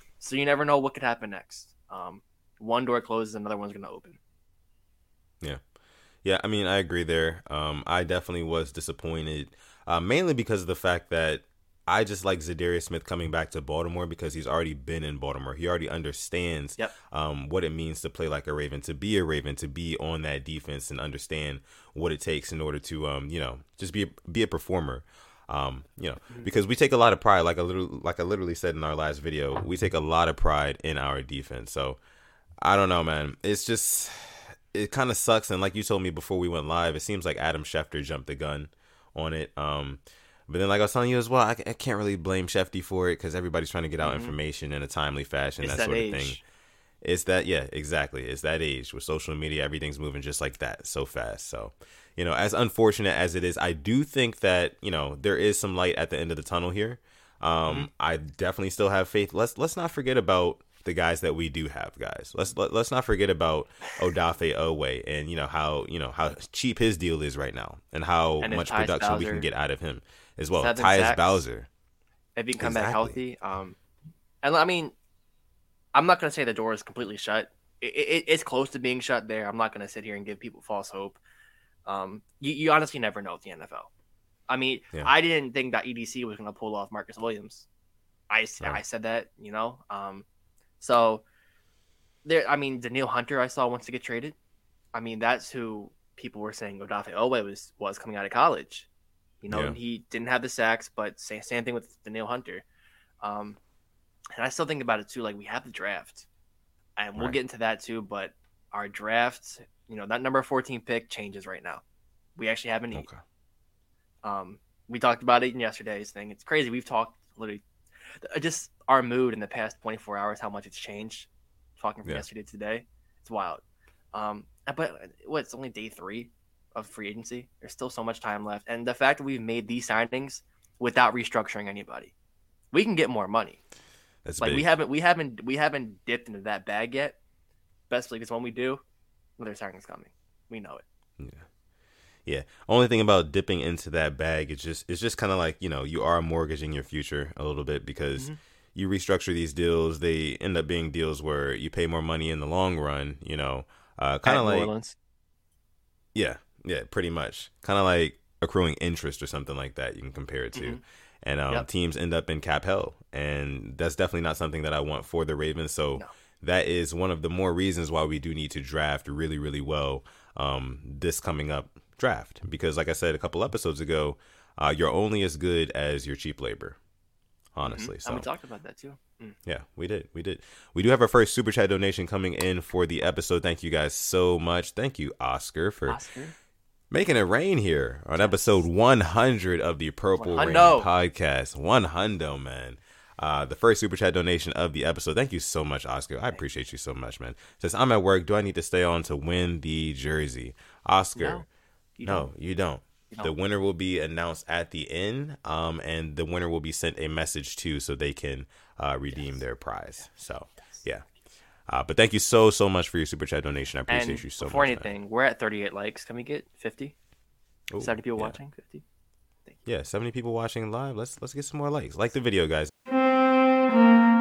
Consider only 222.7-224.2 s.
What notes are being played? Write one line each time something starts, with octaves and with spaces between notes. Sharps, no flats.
C4
A#3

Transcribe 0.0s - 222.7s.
So you never know what could happen next. Um, one door closes, another one's gonna open. Yeah, Yeah, I mean, I agree there. Um, I definitely was disappointed, uh, mainly because of the fact that I just like Za'Darius Smith coming back to Baltimore because he's already been in Baltimore. He already understands Yep. um, what it means to play like a Raven, to be a Raven, to be on that defense, and understand what it takes in order to, um, you know, just be a, be a performer. Um, you know, because we take a lot of pride, like I literally, like I literally said in our last video, we take a lot of pride in our defense. So I don't know, man. It's just it kind of sucks. And like you told me before we went live, it seems like Adam Schefter jumped the gun on it. Um, but then, like I was telling you as well, I, I can't really blame Shefty for it because everybody's trying to get out Mhm. information in a timely fashion, It's that, that sort age. of thing. It's that, yeah, exactly. It's that age with social media, everything's moving just like that, so fast. So, you know, as unfortunate as it is, I do think that you know there is some light at the end of the tunnel here. Um, Mm-hmm. I definitely still have faith. Let's let's not forget about the guys that we do have, guys. Let's let, let's not forget about Odafe Oweh and you know how you know how cheap his deal is right now and how And much production we can get out of him as well. Tyus sacks. Bowser, if he can come back healthy. Um, and I mean, I'm not gonna say the door is completely shut. It, it, it's close to being shut there. I'm not gonna sit here and give people false hope. Um, you, you honestly never know with the NFL. I mean, Yeah. I didn't think that EDC was gonna pull off Marcus Williams. I, Right. I said that, you know. Um, so there. I mean, Danielle Hunter I saw wants to get traded. I mean, that's who people were saying Odafe Oweh was was coming out of college. You know, Yeah. he didn't have the sacks, but same, same thing with Danielle Hunter. Um, and I still think about it too. Like we have the draft, and we'll Right. get into that too. But our draft, you know, that number fourteen pick changes right now. We actually have a need. okay, Um, we talked about it in yesterday's thing. It's crazy. We've talked literally uh, just our mood in the past 24 hours, how much it's changed. Talking from Yeah. yesterday to today, it's wild. Um, but what? It's only day three of free agency. There's still so much time left, and the fact that we've made these signings without restructuring anybody, we can get more money. That's Like big. we haven't, we haven't, we haven't dipped into that bag yet. Best believe, because when we do, another signing's coming. We know it. Yeah. Yeah. Only thing about dipping into that bag is just it's just kind of like, you know, you are mortgaging your future a little bit because Mhm. you restructure these deals, they end up being deals where you pay more money in the long run, you know. Uh kind of like Orleans. yeah, yeah, pretty much. Kind of like accruing interest or something like that you can compare it to. Mhm. And um, Yep. teams end up in cap hell. And that's definitely not something that I want for the Ravens. So No. that is one of the more reasons why we do need to draft really, really well um, this coming up draft. Because, like I said a couple episodes ago, uh, you're only as good as your cheap labor. Honestly. Mhm. So and we talked about that too. Mm. yeah, we did. We did. We do have our first super chat donation coming in for the episode. Thank you guys so much. Thank you, Oscar, for Oscar. Making it rain here on episode 100 of the Purple One Rain podcast. One hundo, man. Uh, the first super chat donation of the episode. Thank you so much, Oscar. I appreciate you so much, man. Says I'm at work. Do I need to stay on to win the jersey? Oscar, No, you no, don't. you don't. The winner will be announced at the end, um, and the winner will be sent a message too, so they can uh, redeem their prize. So. Uh, but thank you so so much for your super chat donation. I appreciate And you so before much. man. anything, we're at 38 likes. Can we get 50? Ooh, 70 people yeah. watching? 50? Yeah, 70 people watching live. Let's let's get some more likes. Like the video, guys.